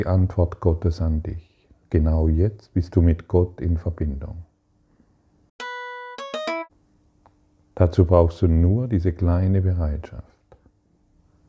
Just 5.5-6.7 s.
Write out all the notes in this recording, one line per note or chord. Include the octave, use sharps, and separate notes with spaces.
B4
C#5
D#5
E4